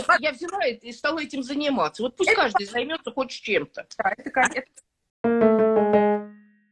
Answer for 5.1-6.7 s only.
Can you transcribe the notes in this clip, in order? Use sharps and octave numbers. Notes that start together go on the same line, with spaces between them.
A#3
A3
A3
G#3
G#3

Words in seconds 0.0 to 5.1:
вот я взяла и стала этим заниматься. Вот пусть это... каждый займется хоть чем-то. Да, это, конечно.